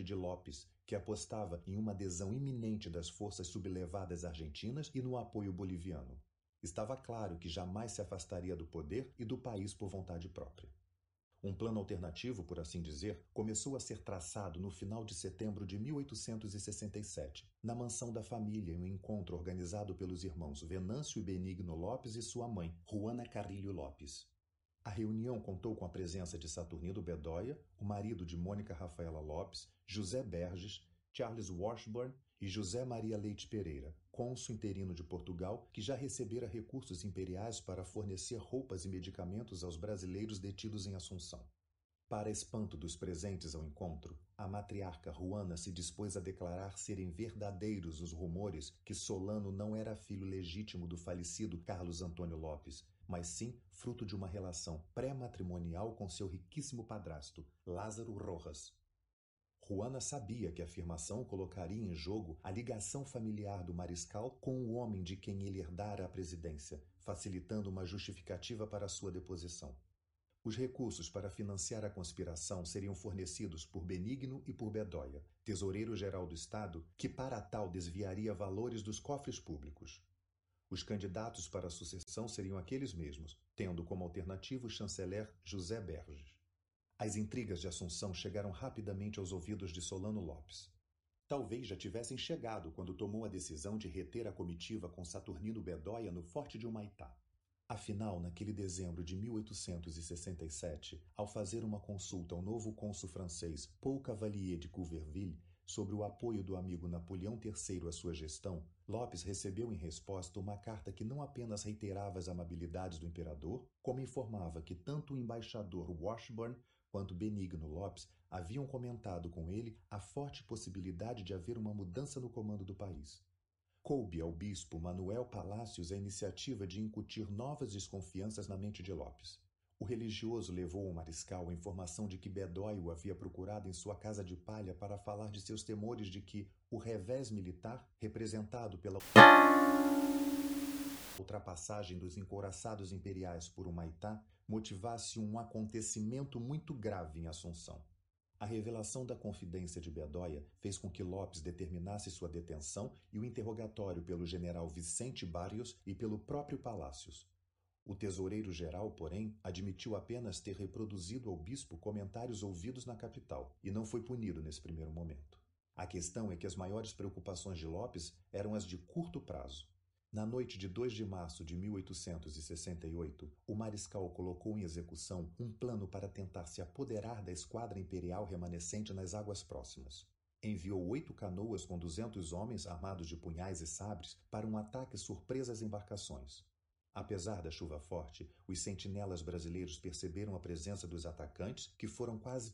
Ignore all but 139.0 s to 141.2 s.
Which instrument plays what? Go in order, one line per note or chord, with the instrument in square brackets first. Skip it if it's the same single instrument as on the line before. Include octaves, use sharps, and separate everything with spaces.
[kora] C#4 D4 F4 D#5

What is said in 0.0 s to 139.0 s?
de Lopes, que apostava em uma adesão iminente das forças sublevadas argentinas e no apoio boliviano. Estava claro que jamais se afastaria do poder e do país por vontade própria. Um plano alternativo, por assim dizer, começou a ser traçado no final de setembro de 1867, na mansão da família, em um encontro organizado pelos irmãos Venâncio e Benigno Lopes e sua mãe, Juana Carrilho Lopes. A reunião contou com a presença de Saturnino Bedoya, o marido de Mônica Rafaela Lopes, José Berges, Charles Washburn e José Maria Leite Pereira, cônsul interino de Portugal, que já recebera recursos imperiais para fornecer roupas e medicamentos aos brasileiros detidos em Assunção. Para espanto dos presentes ao encontro, a matriarca Juana se dispôs a declarar serem verdadeiros os rumores que Solano não era filho legítimo do falecido Carlos Antônio Lopes, mas sim fruto de uma relação pré-matrimonial com seu riquíssimo padrasto, Lázaro Rojas. Juana sabia que a afirmação colocaria em jogo a ligação familiar do mariscal com o homem de quem ele herdara a presidência, facilitando uma justificativa para sua deposição. Os recursos para financiar a conspiração seriam fornecidos por Benigno e por Bedóia, tesoureiro-geral do Estado, que para tal desviaria valores dos cofres públicos. Os candidatos para a sucessão seriam aqueles mesmos, tendo como alternativo o chanceler José Berges. As intrigas de Assunção chegaram rapidamente aos ouvidos de Solano Lopes. Talvez já tivessem chegado quando tomou a decisão de reter a comitiva com Saturnino Bedóia no Forte de Humaitá. Afinal, naquele dezembro de 1867, ao fazer uma consulta ao novo cônsul francês Paul Cavalier de Couverville, sobre o apoio do amigo Napoleão III à sua gestão, Lopes recebeu em resposta uma carta que não apenas reiterava as amabilidades do imperador, como informava que tanto o embaixador Washburn quanto Benigno Lopes haviam comentado com ele a forte possibilidade de haver uma mudança no comando do país. Coube ao bispo Manuel Palácios a iniciativa de incutir novas desconfianças na mente de Lopes. O religioso levou ao mariscal a informação de que Bedói o havia procurado em sua casa de palha para falar de seus temores de que o revés militar, representado pela